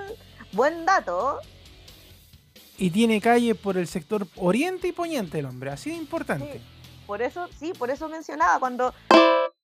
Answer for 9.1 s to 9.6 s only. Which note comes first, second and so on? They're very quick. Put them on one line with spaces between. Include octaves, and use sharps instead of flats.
C5 E4 D5